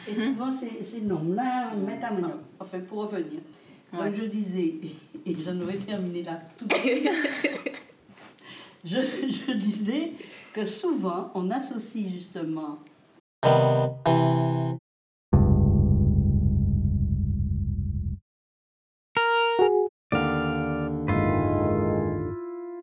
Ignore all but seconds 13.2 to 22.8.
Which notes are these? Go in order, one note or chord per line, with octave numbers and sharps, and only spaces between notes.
C3 D#3 G3 B3
C3 E3
F1 C#2 G2
A#4
F#4 G#4
D#2 D3 D5 F5
F#1 G#2 D#3 G#3 E4 F4 B4